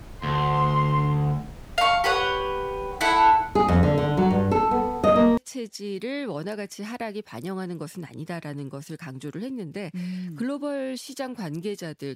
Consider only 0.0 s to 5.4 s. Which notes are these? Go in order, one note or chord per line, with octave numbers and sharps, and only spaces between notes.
D2 C6
F5 C#6
G4 B4 C#5 F#5
E4 A4 F#5
G#4
F2
D3
D3
F#3
G2
A4
B3
D#5
A#3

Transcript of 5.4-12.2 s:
체질을 원화 가치 하락이 반영하는 것은 아니다라는 것을 강조를 했는데 음. 글로벌 시장 관계자들